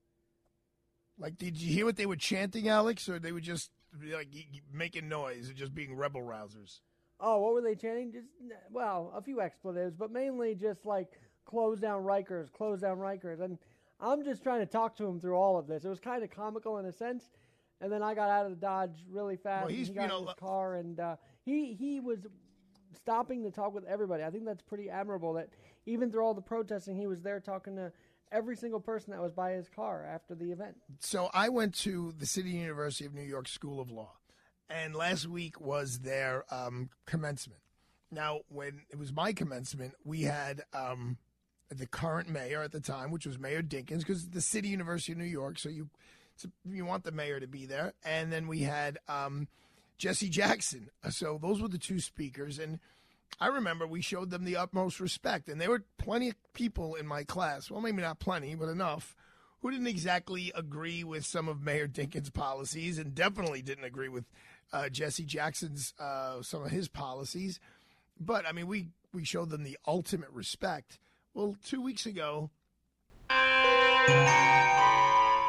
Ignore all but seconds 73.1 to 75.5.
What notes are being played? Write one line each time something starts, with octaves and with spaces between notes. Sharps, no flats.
C4 G#6
B4
C#3 D7 D#7
B2 G5 A#5 C#7 D7
A2 B5 C6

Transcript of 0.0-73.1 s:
like, did you hear what they were chanting, Alex, or they were just like y- y- making noise and just being rebel rousers? Oh, what were they chanting? Just well, a few expletives, but mainly just like close down Rikers, close down Rikers. And I'm just trying to talk to him through all of this. It was kind of comical in a sense. And then I got out of the Dodge really fast. Well, and he got you know, in his car, and uh, he he was stopping to talk with everybody. I think that's pretty admirable. That even through all the protesting, he was there talking to every single person that was by his car after the event. So I went to the City University of New York School of Law, and last week was their um, commencement. Now, when it was my commencement, we had um, the current mayor at the time, which was Mayor Dinkins, because the City University of New York, so you you want the mayor to be there, and then we had um, Jesse Jackson. So those were the two speakers, and I remember we showed them the utmost respect, and there were plenty of people in my class. Well, maybe not plenty, but enough who didn't exactly agree with some of Mayor Dinkins' policies, and definitely didn't agree with uh, Jesse Jackson's uh, some of his policies. But I mean, we we showed them the ultimate respect. Well, two weeks ago,